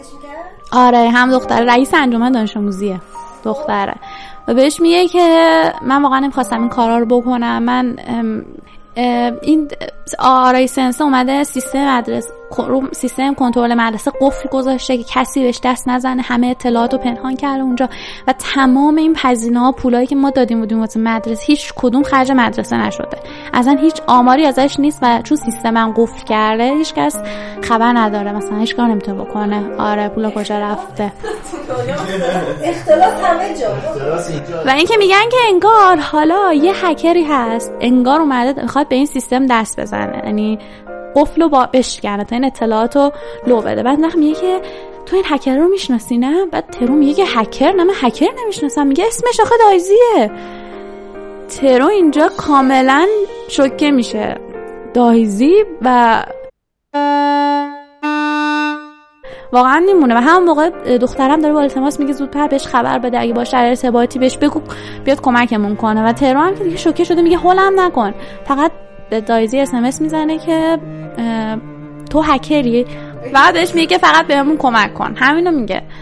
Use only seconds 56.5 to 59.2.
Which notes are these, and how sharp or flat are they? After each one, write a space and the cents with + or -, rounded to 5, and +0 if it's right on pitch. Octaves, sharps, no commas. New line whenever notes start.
D4 -35
D4 +30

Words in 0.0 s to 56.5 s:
آره هم دختر رئیس انجمن دانش آموزیه دختره. و بهش میگه که من واقعا نمی‌خواستم این کارا رو بکنم. من این آرای سنسه اومده سیستم مدرسه سیستم کنترل مدرسه قفل گذاشته که کسی بهش دست نزنه همه اطلاعات رو پنهان کرده اونجا. و تمام این هزینه ها پولایی که ما دادیم بودیم واسه مدرسه هیچ کدوم خرج مدرسه نشده. اصلا هیچ آماری ازش نیست و چون سیستم هم قفل کرده هیچ کس خبر نداره. مثلا هیچ کار نمی‌تونه بکنه. آره پولا کجا رفته؟ اختلاف همه جا. و اینکه میگن که انگار حالا یه هکری هست انگار اومده می‌خواد به این سیستم دست بزنه. یعنی قفل رو با بشکنه تا این اطلاعات رو لو بده. بعد نخ میگه که تو این هکر رو می‌شناسی نه؟ بعد ترو میگه که هکر نه من هکر نمی‌شناسم. میگه اسمش آخه دایزیه. ترو اینجا کاملا شوکه میشه. دایزی و